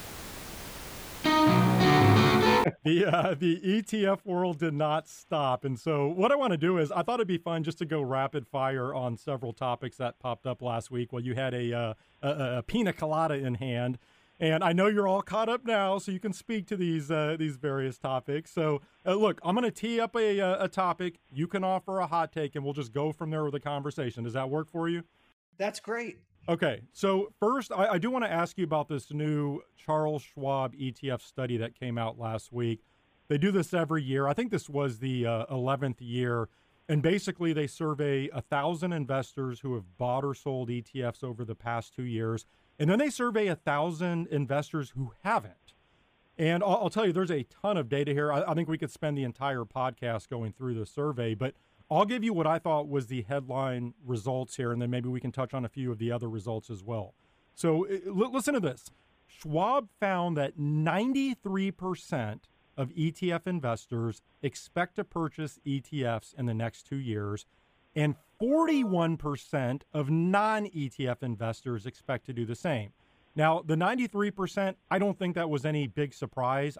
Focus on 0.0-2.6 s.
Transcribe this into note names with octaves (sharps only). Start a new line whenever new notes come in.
D#4
B1 F#3
D3 F#4
G#2 C#3
A3 F#4
A4 B4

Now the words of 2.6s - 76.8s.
the uh, the ETF world did not stop. And so what I want to do is I thought it'd be fun just to go rapid fire on several topics that popped up last week. While you had a, uh, a, a pina colada in hand, and I know you're all caught up now, so you can speak to these uh, these various topics. So uh, look, I'm going to tee up a uh, a topic. You can offer a hot take, and we'll just go from there with the conversation. Does that work for you? That's great. Okay, so first, I, I do want to ask you about this new Charles Schwab ETF study that came out last week. They do this every year. I think this was the uh, 11th year. And basically, they survey a thousand investors who have bought or sold ETFs over the past two years, and then they survey a thousand investors who haven't. And I'll, I'll, tell you, there's a ton of data here. I, I think we could spend the entire podcast going through the survey, but I'll give you what I thought was the headline results here, and then maybe we can touch on a few of the other results as well. So eh, l- listen to this Schwab found that 93% of ETF investors expect to purchase ETFs in the next two years, and 41% of non ETF investors expect to do the same. Now, the 93%, I don't think that was any big surprise.